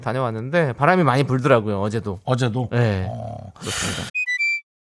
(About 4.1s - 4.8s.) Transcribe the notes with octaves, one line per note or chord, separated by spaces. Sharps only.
D#7
B6
D7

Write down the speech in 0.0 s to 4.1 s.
다녀왔는데 바람이 많이 불더라고요. 어제도. 어제도. 예. 어, 그렇습니다.